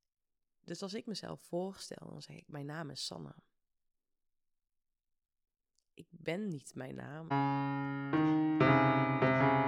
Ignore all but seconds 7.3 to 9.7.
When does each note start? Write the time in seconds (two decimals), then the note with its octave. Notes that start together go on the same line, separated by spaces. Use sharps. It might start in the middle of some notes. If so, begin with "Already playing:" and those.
Already playing: C#3
8.13 D#3
8.60 C3
8.67 C#3
9.22 C3
9.40 C#3